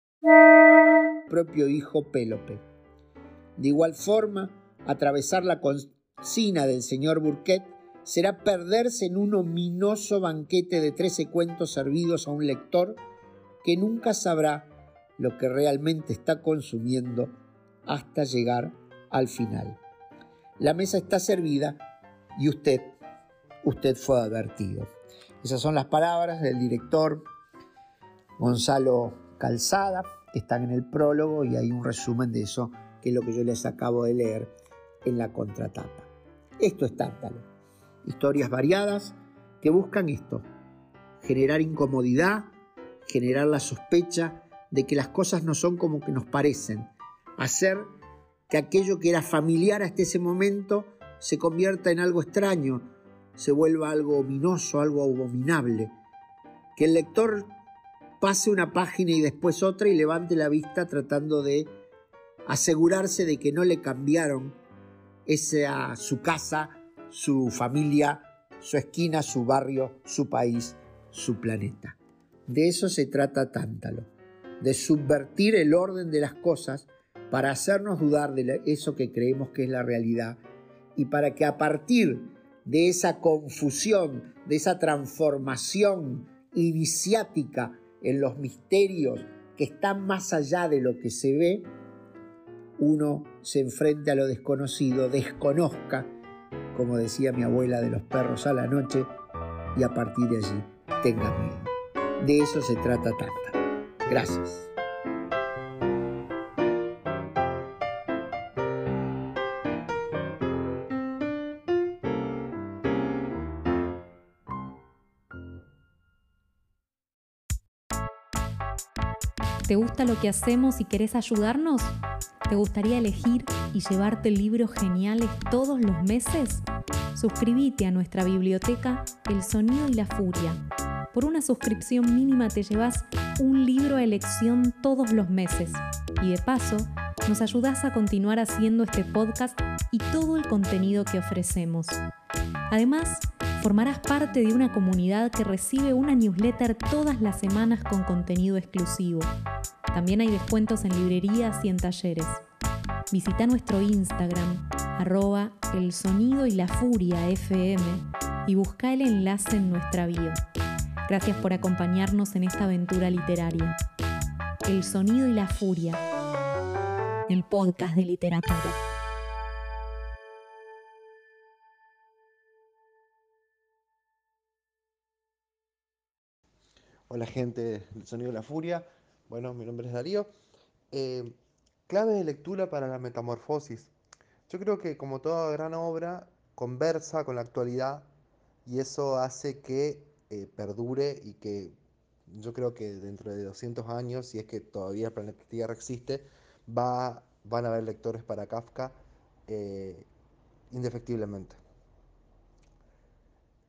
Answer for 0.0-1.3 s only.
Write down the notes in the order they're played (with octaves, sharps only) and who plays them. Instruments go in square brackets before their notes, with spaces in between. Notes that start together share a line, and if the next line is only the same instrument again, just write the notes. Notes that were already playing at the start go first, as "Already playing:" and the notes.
[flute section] D#4 E5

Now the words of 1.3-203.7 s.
propio hijo Pélope. De igual forma, atravesar la cocina del señor Burquet será perderse en un ominoso banquete de trece cuentos servidos a un lector que nunca sabrá lo que realmente está consumiendo hasta llegar al final. La mesa está servida y usted, usted fue advertido. Esas son las palabras del director Gonzalo Calzada, que están en el prólogo y hay un resumen de eso, que es lo que yo les acabo de leer en la contratapa. Esto es Tártalo historias variadas que buscan esto, generar incomodidad, generar la sospecha de que las cosas no son como que nos parecen, hacer que aquello que era familiar hasta ese momento se convierta en algo extraño, se vuelva algo ominoso, algo abominable, que el lector pase una página y después otra y levante la vista tratando de asegurarse de que no le cambiaron esa su casa su familia, su esquina, su barrio, su país, su planeta. De eso se trata Tántalo, de subvertir el orden de las cosas para hacernos dudar de eso que creemos que es la realidad y para que a partir de esa confusión, de esa transformación iniciática en los misterios que están más allá de lo que se ve, uno se enfrente a lo desconocido, desconozca como decía mi abuela de los perros a la noche, y a partir de allí tenga miedo. De eso se trata tanta. Gracias. ¿Te gusta lo que hacemos y querés ayudarnos? ¿Te gustaría elegir y llevarte libros geniales todos los meses? Suscríbete a nuestra biblioteca El Sonido y la Furia. Por una suscripción mínima te llevas un libro a elección todos los meses. Y de paso, nos ayudas a continuar haciendo este podcast y todo el contenido que ofrecemos. Además, formarás parte de una comunidad que recibe una newsletter todas las semanas con contenido exclusivo. También hay descuentos en librerías y en talleres. Visita nuestro Instagram, arroba el sonido y la furia FM y busca el enlace en nuestra bio. Gracias por acompañarnos en esta aventura literaria. El sonido y la furia, el podcast de literatura. Hola gente del Sonido y la Furia, bueno, mi nombre es Darío. Eh, clave de lectura para la metamorfosis. Yo creo que como toda gran obra, conversa con la actualidad y eso hace que eh, perdure y que yo creo que dentro de 200 años, si es que todavía el planeta Tierra existe, va, van a haber lectores para Kafka eh, indefectiblemente.